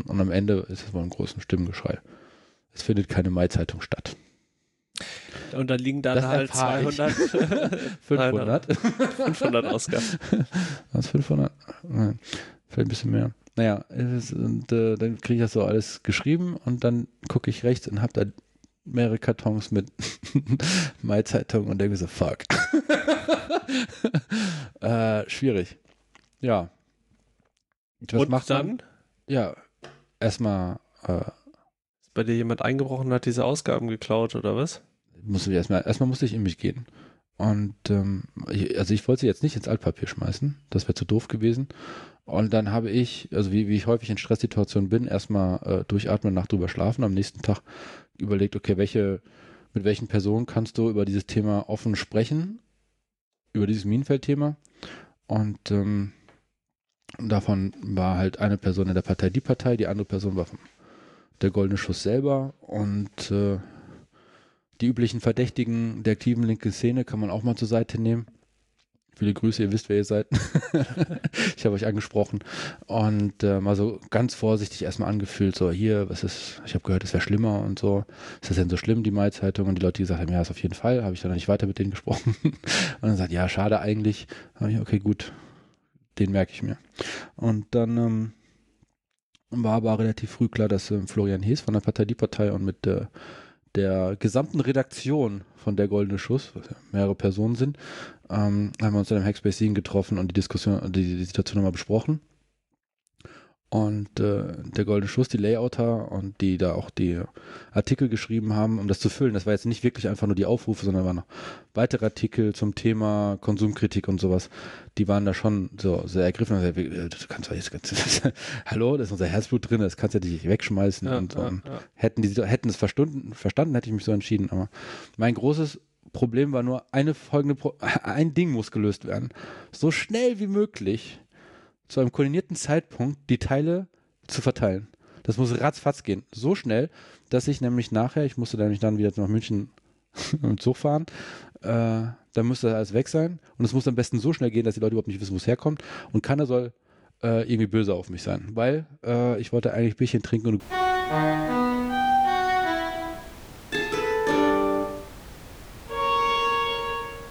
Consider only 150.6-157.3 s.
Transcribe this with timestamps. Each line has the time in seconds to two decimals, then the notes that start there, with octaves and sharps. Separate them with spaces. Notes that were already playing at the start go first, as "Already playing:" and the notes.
150.71 F#4
151.10 D#3
151.47 B3
151.90 G5
152.25 F#4
152.66 E4
153.72 G#4 A5
153.92 A4 B4
154.27 G3 D4 D5
155.90 A#4 C#5